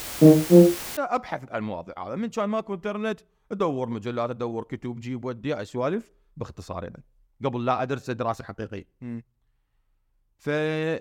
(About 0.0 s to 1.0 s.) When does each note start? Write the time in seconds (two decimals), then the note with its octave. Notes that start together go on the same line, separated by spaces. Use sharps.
0.22 D#3
0.50 F3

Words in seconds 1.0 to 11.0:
أبحث عن المواضيع هذا من كان ماكو إنترنت. أدور مجلات أدور كتب جيب ودي أسوالف. باختصار يعني. قبل لا أدرس دراسة حقيقية. ف